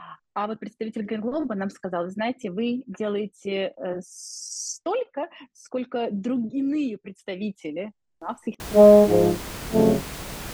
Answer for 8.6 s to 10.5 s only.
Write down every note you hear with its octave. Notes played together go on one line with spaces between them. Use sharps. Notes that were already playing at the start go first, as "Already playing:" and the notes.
G#3
G#2 F3
F2 C#3 F#3 A3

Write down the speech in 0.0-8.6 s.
А вот представитель Гринглоба нам сказал, знаете, вы делаете э, столько, сколько другие представители австрийских,